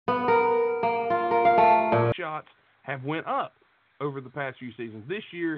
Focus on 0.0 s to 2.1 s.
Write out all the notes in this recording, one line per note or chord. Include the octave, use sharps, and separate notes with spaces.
B3
A#4
A#3
F4
A#4
F5
A3
A#2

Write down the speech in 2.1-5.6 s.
shots have went up over the past few seasons. This year